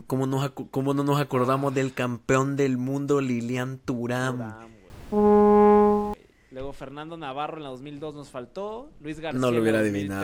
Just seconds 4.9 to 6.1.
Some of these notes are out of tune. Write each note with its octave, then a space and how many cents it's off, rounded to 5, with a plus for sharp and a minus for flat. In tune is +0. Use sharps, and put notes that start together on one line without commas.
G#3 +0